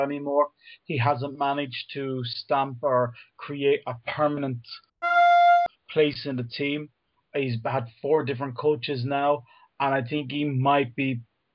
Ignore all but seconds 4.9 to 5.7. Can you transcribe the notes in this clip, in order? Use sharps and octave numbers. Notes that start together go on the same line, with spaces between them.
F5